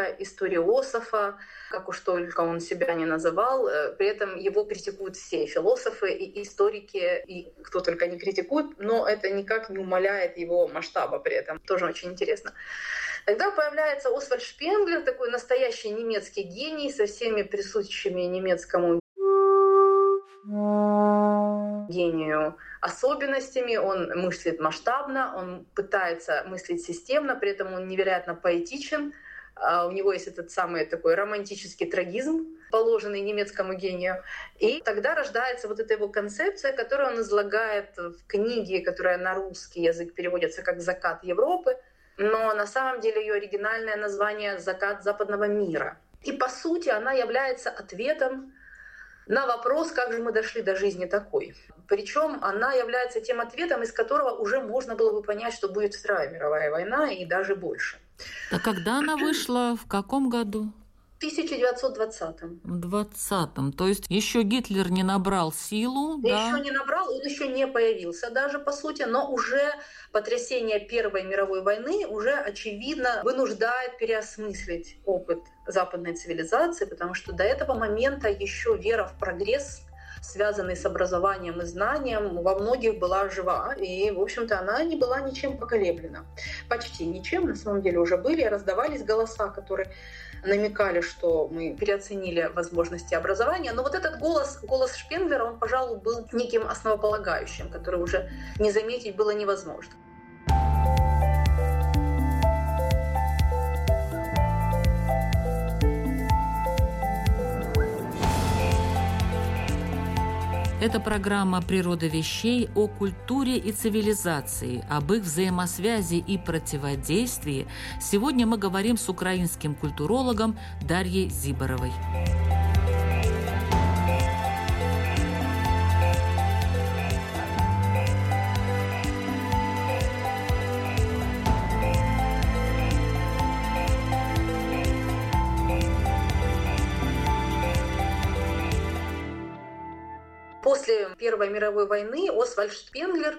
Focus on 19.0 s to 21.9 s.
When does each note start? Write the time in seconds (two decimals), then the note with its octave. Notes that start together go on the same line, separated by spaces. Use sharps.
19.18 G4
20.44 G#3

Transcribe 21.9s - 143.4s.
гению особенностями. Он мыслит масштабно, он пытается мыслить системно, при этом он невероятно поэтичен, у него есть этот самый такой романтический трагизм, положенный немецкому гению. И тогда рождается вот эта его концепция, которую он излагает в книге, которая на русский язык переводится как «Закат Европы», но на самом деле ее оригинальное название «Закат западного мира». И по сути она является ответом на вопрос, как же мы дошли до жизни такой. Причем она является тем ответом, из которого уже можно было бы понять, что будет Вторая мировая война и даже больше. А когда она вышла? В каком году? 1920-м. В 20-м. То есть еще Гитлер не набрал силу, да? Еще не набрал, он еще не появился даже, по сути, но уже потрясение Первой мировой войны уже, очевидно, вынуждает переосмыслить опыт западной цивилизации, потому что до этого момента еще вера в прогресс связанный с образованием и знанием, во многих была жива. И, в общем-то, она не была ничем поколеблена. Почти ничем. На самом деле уже были, раздавались голоса, которые намекали, что мы переоценили возможности образования. Но вот этот голос, голос Шпенглера, он, пожалуй, был неким основополагающим, который уже не заметить было невозможно. Это программа «Природа вещей» о культуре и цивилизации, об их взаимосвязи и противодействии. Сегодня мы говорим с украинским культурологом Дарьей Зиборовой. Первой мировой войны Освальд Шпенглер